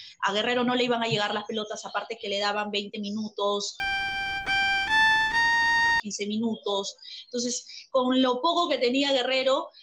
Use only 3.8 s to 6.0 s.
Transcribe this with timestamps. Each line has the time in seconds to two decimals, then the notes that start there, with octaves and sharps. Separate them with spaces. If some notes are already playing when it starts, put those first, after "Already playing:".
Already playing: G5
4.47 G5
4.90 A5
5.34 A#5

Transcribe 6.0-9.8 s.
15 minutos. Entonces, con lo poco que tenía Guerrero,